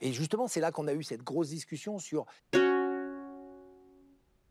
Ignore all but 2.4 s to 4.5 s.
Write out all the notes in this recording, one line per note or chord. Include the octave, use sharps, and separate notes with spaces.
C#4 F#4 C#5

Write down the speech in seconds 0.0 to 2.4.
Et justement, c'est là qu'on a eu cette grosse discussion sur